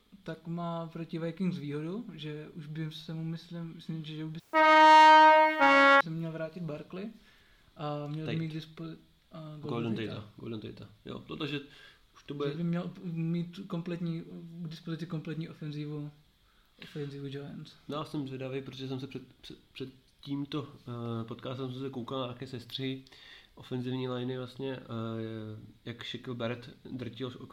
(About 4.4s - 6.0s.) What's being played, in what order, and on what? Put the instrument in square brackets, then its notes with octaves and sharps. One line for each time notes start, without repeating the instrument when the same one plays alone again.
[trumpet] D#4
C#4